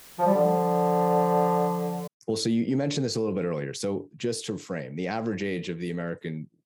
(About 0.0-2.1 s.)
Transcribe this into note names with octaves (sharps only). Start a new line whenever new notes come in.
F3
G3
D3 F3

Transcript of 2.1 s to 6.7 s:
Well, so you, you mentioned this a little bit earlier. So just to frame, the average age of the American